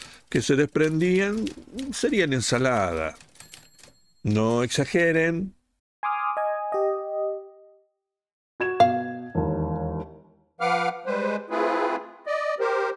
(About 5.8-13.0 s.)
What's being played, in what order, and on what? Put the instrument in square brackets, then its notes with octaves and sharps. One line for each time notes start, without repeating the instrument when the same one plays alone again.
[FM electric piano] G#5 C6 D6 D#6 F6
D#5 G#5
G4 D#5
[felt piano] F#4 G#6 E7
[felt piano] B2 [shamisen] F5
[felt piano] E1 D#2
[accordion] F3 B4 F5 F#5 D6 F6
G3 G#3 B4 C5
A3 C4 E4 F4 G#4 B4
D5 D#5
G4 A#4 C5